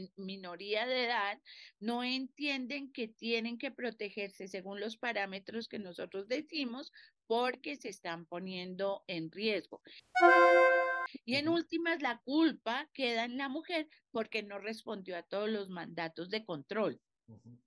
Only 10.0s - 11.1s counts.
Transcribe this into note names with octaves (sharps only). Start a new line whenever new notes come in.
F#5
F4
C5